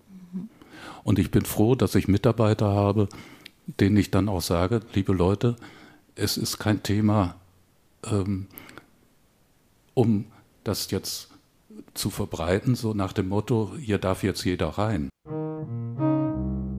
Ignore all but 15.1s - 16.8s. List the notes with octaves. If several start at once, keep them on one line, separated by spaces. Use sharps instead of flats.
D#3
A#2
C#3 D#4
C2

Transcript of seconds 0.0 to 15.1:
Mhm. Und ich bin froh, dass ich Mitarbeiter habe, denen ich dann auch sage, liebe Leute, es ist kein Thema, ähm, um das jetzt zu verbreiten, so nach dem Motto, hier darf jetzt jeder rein.